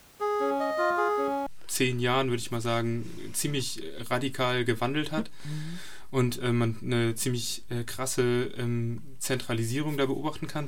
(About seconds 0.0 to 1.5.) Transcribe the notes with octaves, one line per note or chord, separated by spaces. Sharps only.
G#4
C#4
D#5
F4
G#4
C#4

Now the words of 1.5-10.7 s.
zehn Jahren, würde ich mal sagen, ziemlich radikal gewandelt hat mhm. und äh, man eine ziemlich äh, krasse ähm, Zentralisierung da beobachten kann.